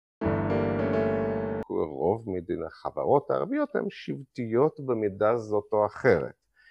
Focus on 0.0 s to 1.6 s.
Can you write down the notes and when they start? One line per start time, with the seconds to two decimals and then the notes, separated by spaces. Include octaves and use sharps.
0.21 G1 G2 E3 A3
0.50 G3 A#3
0.79 A3 C#4
0.93 A3 C#4